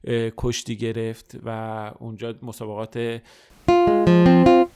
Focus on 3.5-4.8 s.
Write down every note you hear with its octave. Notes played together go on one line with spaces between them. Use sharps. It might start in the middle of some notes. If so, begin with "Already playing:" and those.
F4
G#3
F3
C4
F4